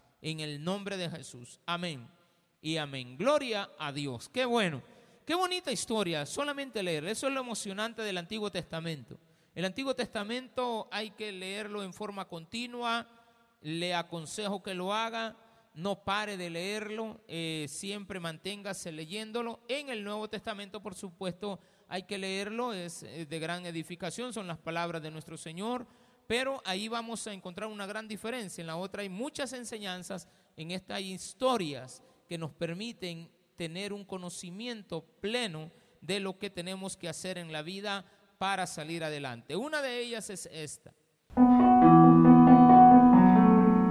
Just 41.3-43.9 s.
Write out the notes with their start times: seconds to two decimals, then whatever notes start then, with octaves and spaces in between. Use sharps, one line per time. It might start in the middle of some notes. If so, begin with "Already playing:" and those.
41.37 B3
41.60 F#4
41.82 E3
42.04 B3
42.25 B3
42.47 B3
42.69 F#4
42.91 B3
43.13 F#3
43.35 A3
43.57 A3